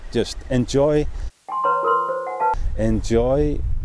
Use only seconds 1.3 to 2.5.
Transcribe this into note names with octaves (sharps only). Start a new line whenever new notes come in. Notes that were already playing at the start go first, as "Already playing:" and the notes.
G5 G#5 C6
B4 C#5 F#5 A#5 C6
F4 A#4 B4 C6
C5
F#5 G#5
B4 F5 A5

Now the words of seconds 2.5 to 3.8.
enjoy